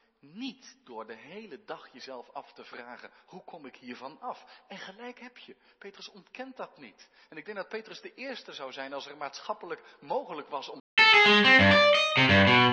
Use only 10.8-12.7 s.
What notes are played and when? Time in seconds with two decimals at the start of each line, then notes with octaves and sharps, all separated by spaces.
10.99 A4
11.14 G#4
11.26 G#3
11.45 C4
11.59 G2
11.71 D5
11.95 D#5
12.17 C3
12.29 G2
12.47 B2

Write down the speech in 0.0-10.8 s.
niet door de hele dag jezelf af te vragen, hoe kom ik hiervan af? En gelijk heb je. Petrus ontkent dat niet. En ik denk dat Petrus de eerste zou zijn als er maatschappelijk mogelijk was om